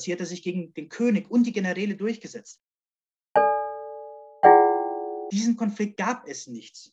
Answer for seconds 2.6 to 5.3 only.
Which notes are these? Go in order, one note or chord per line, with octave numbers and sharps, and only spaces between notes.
A4 D5 G#5
E4 F4 G#4 D5 F#5 G5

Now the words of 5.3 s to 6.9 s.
Diesen Konflikt gab es nicht.